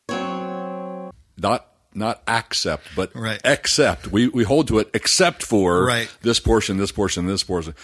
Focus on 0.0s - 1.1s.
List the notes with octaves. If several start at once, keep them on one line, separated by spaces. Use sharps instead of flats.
F#3 C4 C#5